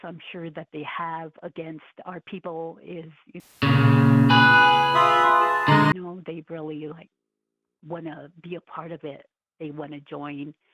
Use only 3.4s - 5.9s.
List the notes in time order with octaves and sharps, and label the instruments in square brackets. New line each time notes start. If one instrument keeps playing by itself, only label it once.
[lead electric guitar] A#2 C#3
[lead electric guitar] G#4 B4 [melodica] G#5
[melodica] F4 E5 D#6
A5
[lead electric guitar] D3 G#3 [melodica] D#5 A#5 C6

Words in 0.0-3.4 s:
I'm sure that they have against our people is, you